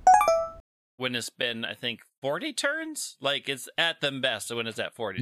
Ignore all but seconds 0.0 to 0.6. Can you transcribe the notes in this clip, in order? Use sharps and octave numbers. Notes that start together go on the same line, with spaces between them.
F#5
G#5
D6
E5